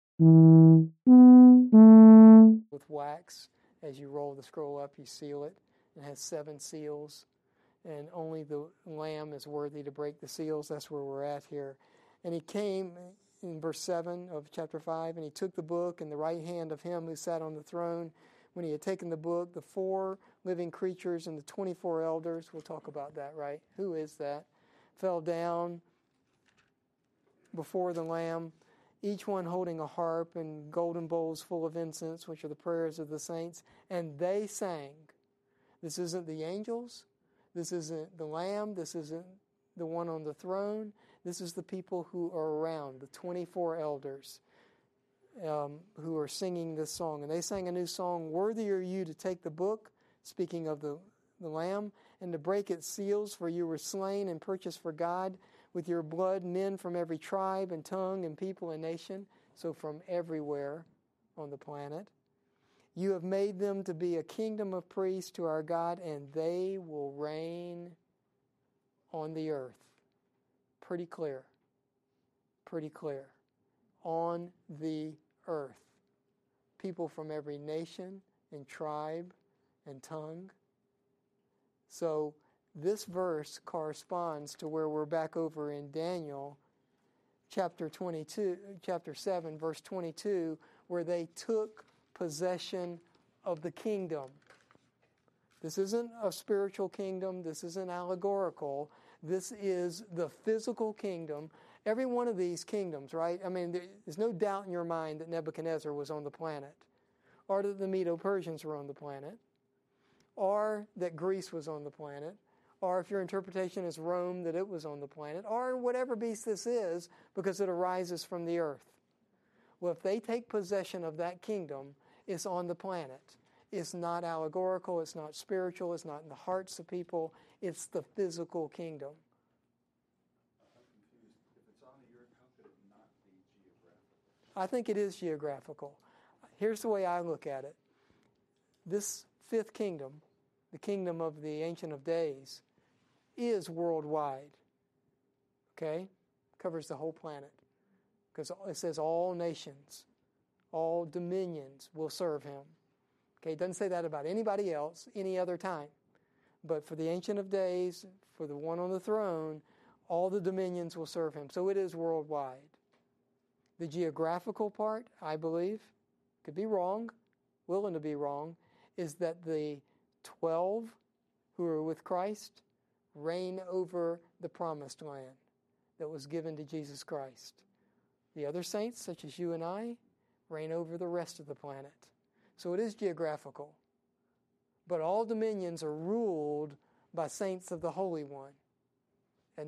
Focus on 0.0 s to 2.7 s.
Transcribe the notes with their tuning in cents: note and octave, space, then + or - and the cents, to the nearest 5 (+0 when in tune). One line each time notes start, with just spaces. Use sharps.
E3 -30
B3 +25
A3 +10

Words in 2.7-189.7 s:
with wax as you roll the scroll up, you seal it. It has seven seals, and only the Lamb is worthy to break the seals. That's where we're at here. And he came, in verse 7 of chapter 5, and he took the book in the right hand of him who sat on the throne. When he had taken the book, the four living creatures and the 24 elders, we'll talk about that, right? Who is that? Fell down before the Lamb, each one holding a harp and golden bowls full of incense, which are the prayers of the saints. And they sang. This isn't the angels. This isn't the Lamb. This isn't the one on the throne. This is the people who are around, the 24 elders um, who are singing this song. And they sang a new song Worthy are you to take the book, speaking of the, the Lamb, and to break its seals, for you were slain and purchased for God with your blood men from every tribe and tongue and people and nation, so from everywhere on the planet. You have made them to be a kingdom of priests to our God, and they will reign on the earth. Pretty clear. Pretty clear. On the earth. People from every nation and tribe and tongue. So, this verse corresponds to where we're back over in Daniel chapter 22 chapter 7 verse 22 where they took possession of the kingdom this isn't a spiritual kingdom this isn't allegorical this is the physical kingdom every one of these kingdoms right i mean there's no doubt in your mind that nebuchadnezzar was on the planet or that the medo-persians were on the planet or that greece was on the planet or if your interpretation is Rome, that it was on the planet, or whatever beast this is, because it arises from the earth. Well, if they take possession of that kingdom, it's on the planet. It's not allegorical, it's not spiritual, it's not in the hearts of people, it's the physical kingdom. I think it is geographical. Here's the way I look at it this fifth kingdom, the kingdom of the Ancient of Days, is worldwide. Okay? Covers the whole planet. Because it says all nations, all dominions will serve him. Okay, it doesn't say that about anybody else, any other time. But for the Ancient of Days, for the one on the throne, all the dominions will serve him. So it is worldwide. The geographical part, I believe, could be wrong, willing to be wrong, is that the 12 who are with Christ reign over the promised land that was given to Jesus Christ. The other saints, such as you and I, reign over the rest of the planet. So it is geographical. But all dominions are ruled by saints of the Holy One. And